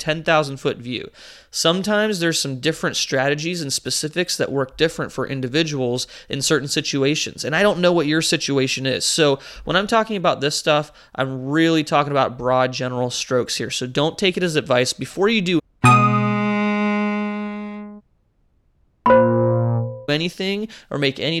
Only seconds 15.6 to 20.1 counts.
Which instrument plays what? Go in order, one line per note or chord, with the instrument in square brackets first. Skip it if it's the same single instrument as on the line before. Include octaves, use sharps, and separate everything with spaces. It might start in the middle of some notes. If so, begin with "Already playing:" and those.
[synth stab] B2 D#6 [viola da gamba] G#3
[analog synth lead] A#2 [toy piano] C5 B5